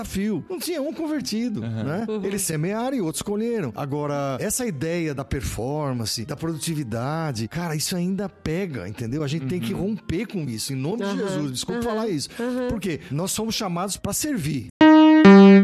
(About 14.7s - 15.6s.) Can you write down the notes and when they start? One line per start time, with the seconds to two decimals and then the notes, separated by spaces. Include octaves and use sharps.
14.81 D#4
15.25 G3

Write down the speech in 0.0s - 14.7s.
a fio. Não tinha um convertido, né? Eles semearam e outros colheram. Agora, essa ideia da performance, da produtividade, cara, isso ainda pega, entendeu? A gente tem que romper com isso, em nome de Jesus. Desculpa falar isso. Porque nós somos chamados pra servir.